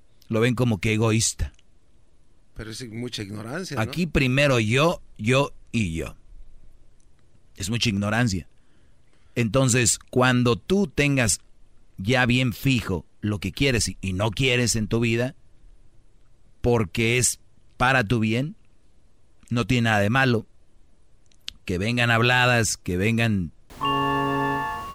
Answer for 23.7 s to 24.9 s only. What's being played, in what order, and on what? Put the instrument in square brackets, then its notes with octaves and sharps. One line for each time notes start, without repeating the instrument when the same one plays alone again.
[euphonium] C#3 [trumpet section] A#3 A5 [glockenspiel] C6 C#6 F7